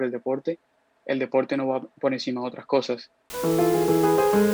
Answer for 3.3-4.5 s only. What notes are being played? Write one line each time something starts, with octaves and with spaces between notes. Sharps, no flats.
B4
E3 A4
F4 A4
E3 G#4
E3 G#4
G#4 B4
G#4 C5
G#3 A4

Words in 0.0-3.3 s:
el deporte, el deporte no va por encima de otras cosas.